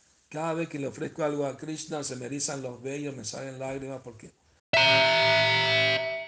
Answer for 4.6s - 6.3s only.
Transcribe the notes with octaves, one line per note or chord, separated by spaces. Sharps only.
E5 A#5